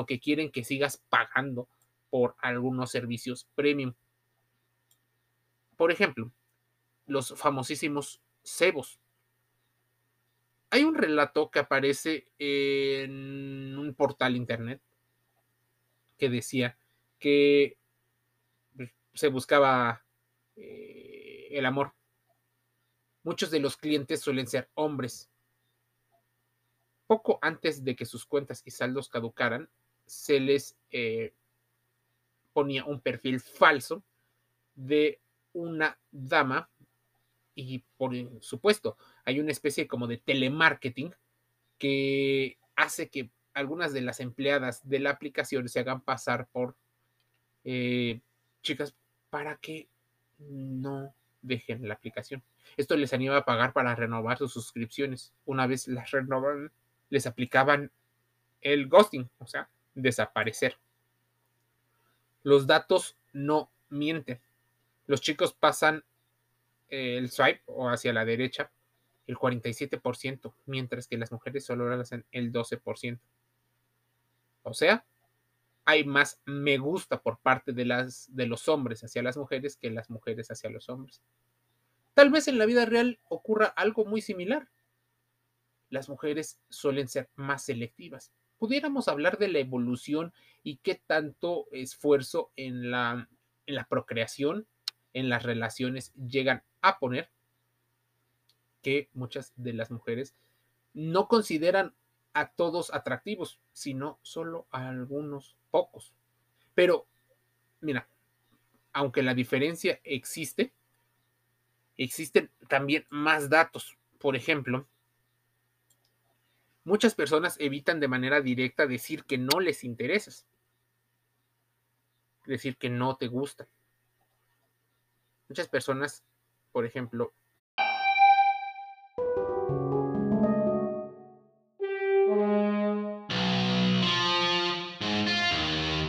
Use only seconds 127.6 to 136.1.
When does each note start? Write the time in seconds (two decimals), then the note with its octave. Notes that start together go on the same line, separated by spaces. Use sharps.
127.79 G5
129.18 B4
129.37 G4
129.49 F#4
129.69 C#3
129.92 G#4
130.15 G#3
130.32 A3
130.43 D#5
130.67 F#4
131.81 G4
132.28 G#3
133.30 B1
134.02 F3
135.01 G#2
135.27 F4
135.51 D#2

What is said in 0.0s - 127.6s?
que quieren que sigas pagando por algunos servicios premium. Por ejemplo, los famosísimos cebos hay un relato que aparece en un portal internet que decía que pues, se buscaba eh, el amor. Muchos de los clientes suelen ser hombres. Poco antes de que sus cuentas y saldos caducaran, se les eh, ponía un perfil falso de una dama y por supuesto hay una especie como de telemarketing que hace que algunas de las empleadas de la aplicación se hagan pasar por eh, chicas para que no dejen la aplicación. Esto les anima a pagar para renovar sus suscripciones. Una vez las renovan, les aplicaban el ghosting, o sea, desaparecer. Los datos no mienten. Los chicos pasan el swipe o hacia la derecha el 47%, mientras que las mujeres solo lo hacen el 12%. O sea, hay más me gusta por parte de, las, de los hombres hacia las mujeres que las mujeres hacia los hombres. Tal vez en la vida real ocurra algo muy similar. Las mujeres suelen ser más selectivas. Pudiéramos hablar de la evolución y qué tanto esfuerzo en la, en la procreación, en las relaciones llegan a poner que muchas de las mujeres no consideran a todos atractivos, sino solo a algunos pocos. Pero, mira, aunque la diferencia existe, existen también más datos. Por ejemplo, muchas personas evitan de manera directa decir que no les interesas, decir que no te gustan. Muchas personas por ejemplo,